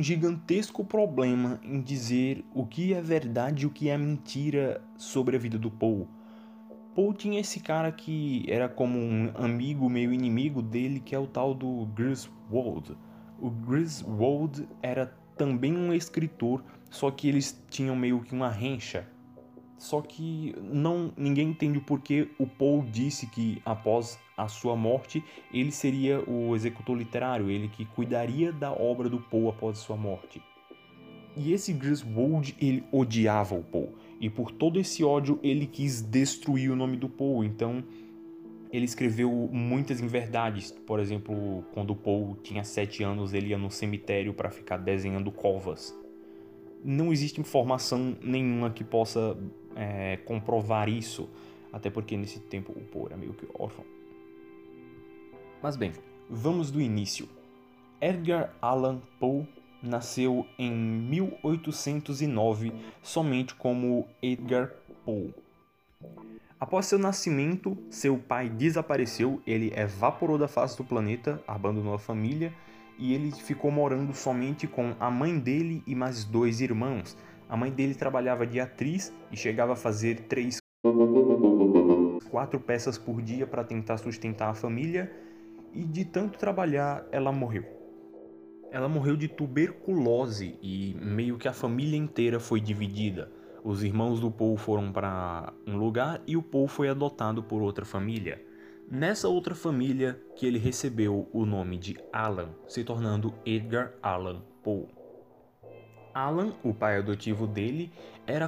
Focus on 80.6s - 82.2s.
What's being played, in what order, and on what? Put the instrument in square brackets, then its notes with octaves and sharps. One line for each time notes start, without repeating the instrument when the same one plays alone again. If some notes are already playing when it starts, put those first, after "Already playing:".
[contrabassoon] A#2
A#2
C3
A#2
G#2
G2
F2
F2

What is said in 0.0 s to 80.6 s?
gigantesco problema em dizer o que é verdade e o que é mentira sobre a vida do Paul. Paul tinha esse cara que era como um amigo meio inimigo dele, que é o tal do Griswold. O Griswold era também um escritor, só que eles tinham meio que uma rencha só que não ninguém entende o porquê o Paul disse que após a sua morte ele seria o executor literário, ele que cuidaria da obra do Paul após sua morte. E esse Griswold ele odiava o Paul e por todo esse ódio ele quis destruir o nome do Paul. Então ele escreveu muitas inverdades. Por exemplo, quando o Paul tinha sete anos ele ia no cemitério para ficar desenhando covas. não existe informação nenhuma que possa é, comprovar isso, até porque nesse tempo o Poe era meio que órfão. Mas bem, vamos do início. Edgar Allan Poe nasceu em 1809 somente como Edgar Poe. Após seu nascimento, seu pai desapareceu, ele evaporou da face do planeta, abandonou a família e ele ficou morando somente com a mãe dele e mais dois irmãos. A mãe dele trabalhava de atriz e chegava a fazer três,